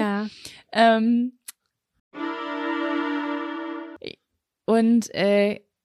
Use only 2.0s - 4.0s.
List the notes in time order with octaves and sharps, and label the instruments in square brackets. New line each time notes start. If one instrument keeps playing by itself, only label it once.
[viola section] D4 E4 A#4